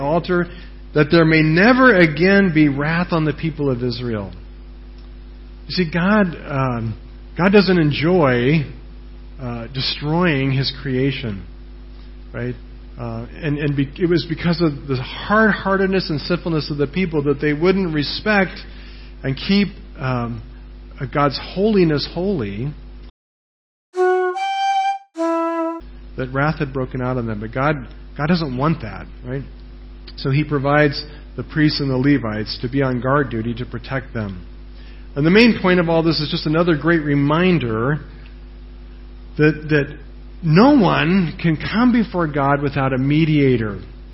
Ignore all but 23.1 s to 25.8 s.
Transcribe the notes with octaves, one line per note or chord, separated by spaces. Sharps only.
F#4
G5
E4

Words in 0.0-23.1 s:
altar, that there may never again be wrath on the people of Israel. You see, God, um, God doesn't enjoy uh, destroying His creation, right? Uh, and and be, it was because of the hard-heartedness and sinfulness of the people that they wouldn't respect and keep um, God's holiness holy